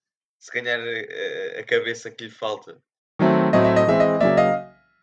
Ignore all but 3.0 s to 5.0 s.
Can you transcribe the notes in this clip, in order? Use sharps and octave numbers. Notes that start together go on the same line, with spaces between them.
D#3 F#3 A3 C4
A2 F#3 A3 C4 D#5
E5
D#5
E3 G#3 C4 E5
D#5
C#3 F#3 A#3 D5 E5
D#5 F5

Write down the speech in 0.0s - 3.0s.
se ganhar a, a, cabeça que lhe falta